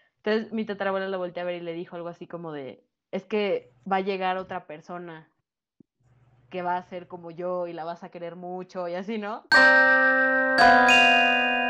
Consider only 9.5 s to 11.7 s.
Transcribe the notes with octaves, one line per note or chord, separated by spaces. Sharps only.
C4 D5 A#5 G6 A#6
B3 D#5 F5 G#6
G#6 D#7 F7